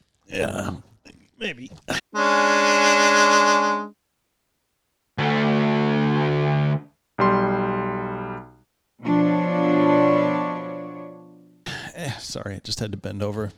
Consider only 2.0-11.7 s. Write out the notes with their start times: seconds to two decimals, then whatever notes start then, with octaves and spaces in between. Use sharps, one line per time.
2.16 G#3 C#4 D4
5.18 D2 A3
7.18 B1 G3 C6
9.03 B2 F3 D4 C#5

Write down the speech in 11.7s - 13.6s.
Eh, sorry, I just had to bend over.